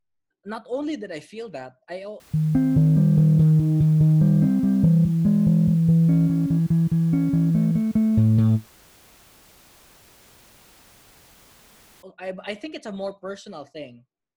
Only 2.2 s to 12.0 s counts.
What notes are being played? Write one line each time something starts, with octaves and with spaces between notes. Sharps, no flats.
D#3
C4
D#3
G3
D#3
D#3
D#3
D#3
D#3
G3
C4
G3
E3
E3
G#3
E3
E3
E3
C#4
E3
E3
E3
E3
C#4
E3
A3
A3
A3
A2
A2